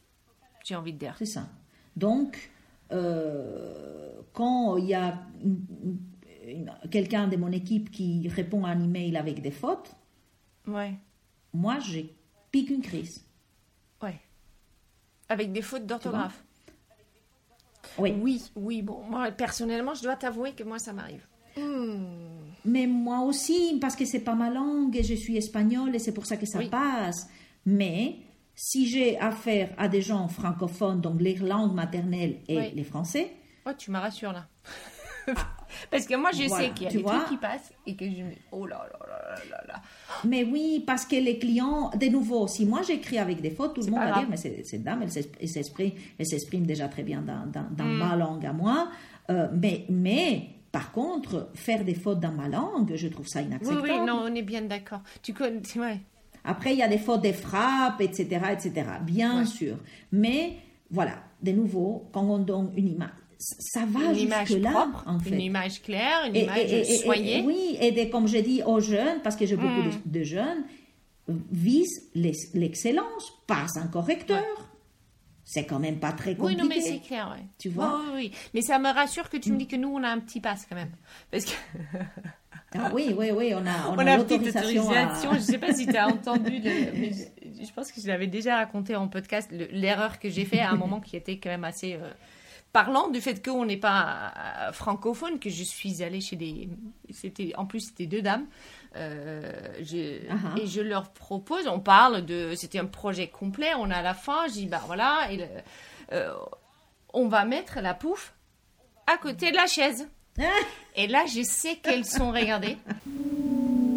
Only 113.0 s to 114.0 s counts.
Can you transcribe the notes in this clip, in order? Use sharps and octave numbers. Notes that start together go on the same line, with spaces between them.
C#4
D4
D4
C#4
B3
B3
A3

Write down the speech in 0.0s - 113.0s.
J'ai envie de dire. C'est ça. Donc, euh, quand il y a quelqu'un de mon équipe qui répond à un email avec des fautes, ouais. moi, j'ai pique une crise. Ouais. Avec des fautes d'orthographe. Oui. Oui, oui. Bon, moi, personnellement, je dois t'avouer que moi, ça m'arrive. Hmm. Mais moi aussi, parce que c'est pas ma langue et je suis espagnole et c'est pour ça que ça passe. Mais si j'ai affaire à des gens francophones, donc les langues maternelles et les français. Oh, tu me rassures là. Parce que moi, je sais qu'il y a des trucs qui passent et que je me oh là là là là là. Mais oui, parce que les clients, de nouveau, si moi j'écris avec des fautes, tout le monde va dire, mais cette dame, elle s'exprime déjà très bien dans, dans, hmm. ma langue à moi. Euh, mais, mais, par contre, faire des fautes dans ma langue, je trouve ça inacceptable. Oui, oui, non, on est bien d'accord. Tu connais, ouais. Après, il y a des fautes des frappes, etc., etc., bien sûr. Mais, voilà, de nouveau, quand on donne une image, ça va une image là, propre, en fait. Une image claire, une image soignée. oui, et comme je dis aux jeunes, parce que j'ai beaucoup mm. de, jeunes, vise l'excellence, pas un correcteur. C'est quand même pas très compliqué. Oui, non, mais c'est clair, ouais. Tu vois? Oui, oui, Mais ça me rassure que tu me dis que nous, on a un petit passe quand même. Parce que... Ah oui, oui, oui, on a, on on a a petite autorisation. à- Je sais pas si tu as entendu, le- mais je, je pense que je l'avais déjà raconté en podcast, le- l'erreur que j'ai fait à un moment qui était quand même assez euh, parlant du fait qu'on n'est pas euh, francophone, que je suis allée chez des... C'était, en plus, c'était deux dames. Euh, je- ah. Et je leur propose, on parle de... C'était un projet complet, on a à la fin, je dis, bah voilà, et le- euh, on va mettre la pouffe à côté de la chaise. Et là, je sais qu'elles sont regardées.